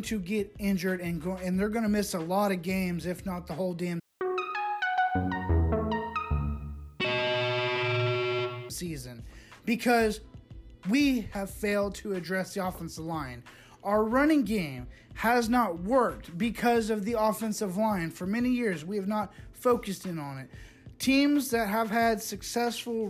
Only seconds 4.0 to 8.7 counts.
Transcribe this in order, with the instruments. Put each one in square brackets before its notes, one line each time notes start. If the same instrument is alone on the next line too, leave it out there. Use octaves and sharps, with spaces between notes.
[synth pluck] F#4
D#6
G#5
F#5
F#5
F#2
A#5
E2
A3
A#5
D#6
D2
[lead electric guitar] F#4 D#5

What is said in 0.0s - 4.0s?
to get injured and go and they're going to miss a lot of games, if not the whole damn